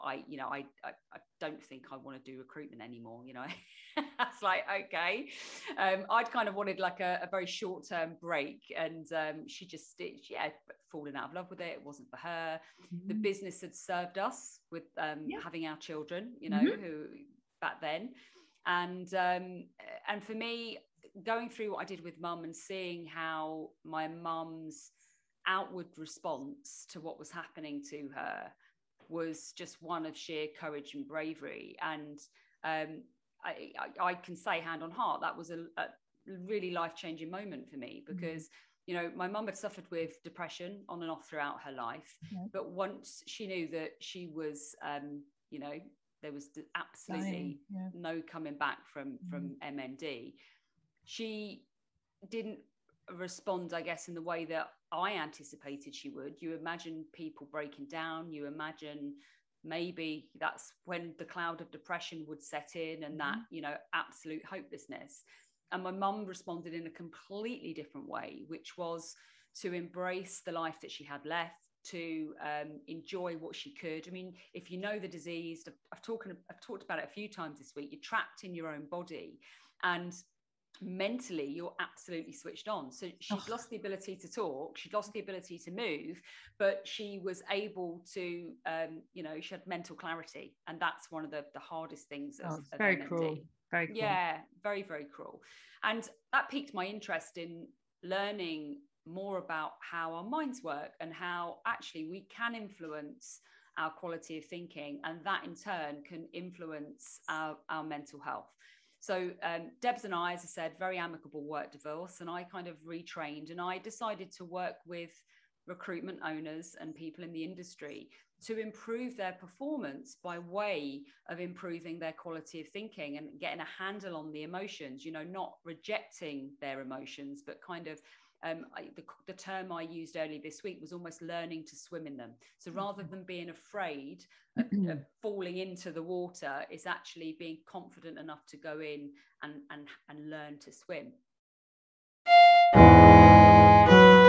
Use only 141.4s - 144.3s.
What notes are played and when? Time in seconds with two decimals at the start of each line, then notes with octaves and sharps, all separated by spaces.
142.27 F5
142.74 E2 G#2 G#3
143.87 F#3 B4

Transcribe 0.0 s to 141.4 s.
I you know I I, I don't think I want to do recruitment anymore. You know, that's like okay. Um, I'd kind of wanted like a, a very short term break, and um, she just it, yeah fallen out of love with it. It wasn't for her. Mm-hmm. The business had served us with um, yeah. having our children. You know, mm-hmm. who back then and um, and for me going through what i did with mum and seeing how my mum's outward response to what was happening to her was just one of sheer courage and bravery and um, I, I, I, can say hand on heart that was a, a really life-changing moment for me mm-hmm. because mm-hmm. you know my mum had suffered with depression on and off throughout her life yeah. but once she knew that she was um, you know there was absolutely yeah. no coming back from mm. from MND. She didn't respond, I guess, in the way that I anticipated she would. You imagine people breaking down. You imagine maybe that's when the cloud of depression would set in and that mm-hmm. you know absolute hopelessness and my mum responded in a completely different way which was to embrace the life that she had left to um, enjoy what she could. I mean, if you know the disease, I've, I've, talked, I've talked about it a few times this week, you're trapped in your own body and mentally you're absolutely switched on. So she's oh. lost the ability to talk, she'd lost the ability to move, but she was able to, um, you know, she had mental clarity. And that's one of the, the hardest things. Oh, very cruel. Very cruel. Yeah, very, very cruel. And that piqued my interest in learning more about how our minds work and how actually we can influence our quality of thinking and that in turn can influence our, our mental health. So um, debs and i as i said very amicable work divorce and i kind of retrained and i decided to work with recruitment owners and people in the industry to improve their performance by way of improving their quality of thinking and getting a handle on the emotions you know not rejecting their emotions but kind of um, I, the, the, term I used earlier this week was almost learning to swim in them. So rather than being afraid of, of falling into the water, it's actually being confident enough to go in and and and learn to swim.